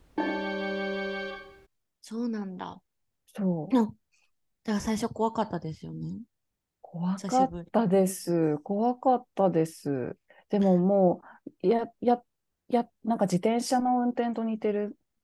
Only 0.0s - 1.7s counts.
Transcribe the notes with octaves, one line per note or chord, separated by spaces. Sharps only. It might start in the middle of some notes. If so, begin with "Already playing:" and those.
G3 D#4 G4 C#5 D#5